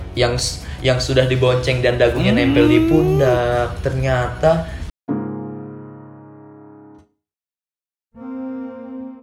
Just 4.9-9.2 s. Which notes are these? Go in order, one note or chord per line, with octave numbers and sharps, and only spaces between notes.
G#2 C#3 G#3 A#3 F4
A#3 C4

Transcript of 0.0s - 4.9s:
yang yang sudah dibonceng dan dagunya nempel di pundak, ternyata